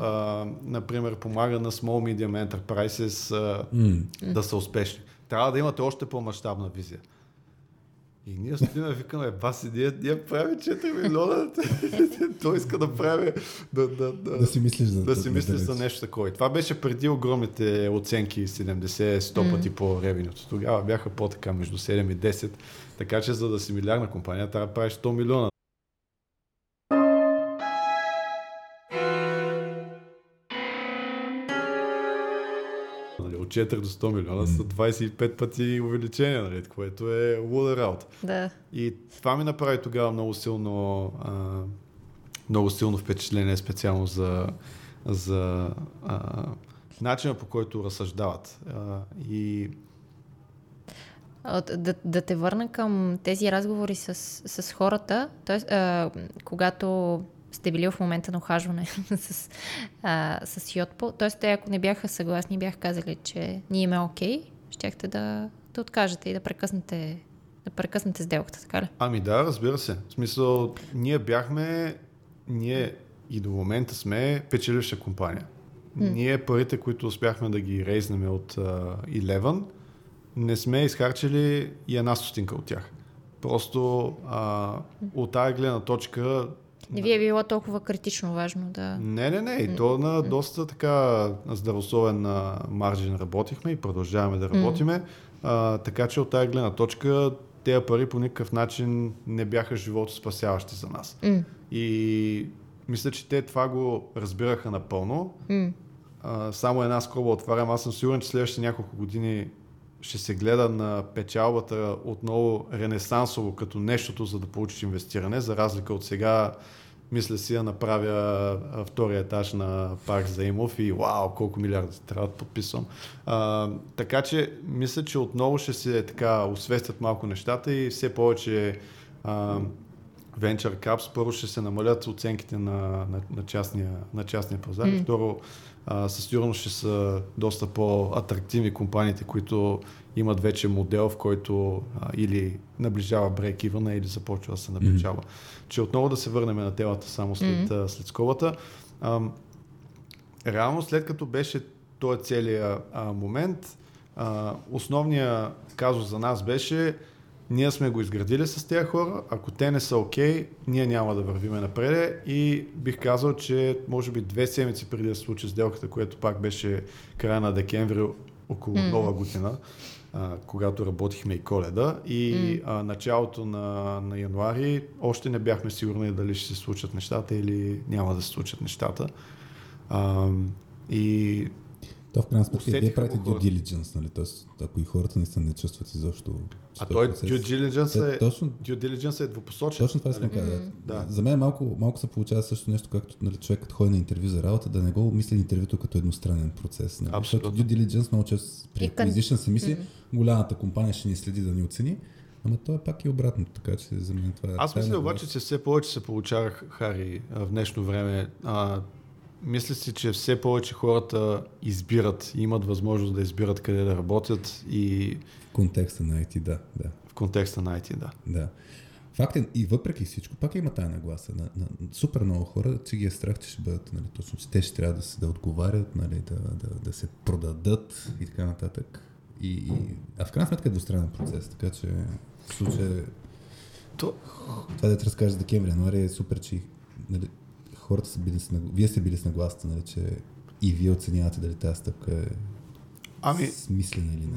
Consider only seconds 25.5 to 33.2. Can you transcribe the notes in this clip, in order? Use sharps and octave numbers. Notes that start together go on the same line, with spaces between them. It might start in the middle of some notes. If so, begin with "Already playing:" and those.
C#4 D#5 A5 C6
E5 G#5
E3 F4 F#4 B4
C4 B4
C#4 G4 G#4 D5